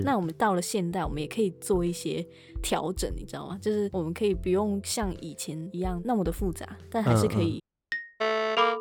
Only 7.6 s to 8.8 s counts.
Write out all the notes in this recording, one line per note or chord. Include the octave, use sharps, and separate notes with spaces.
A#6
A3
A#3 A4 B5 D6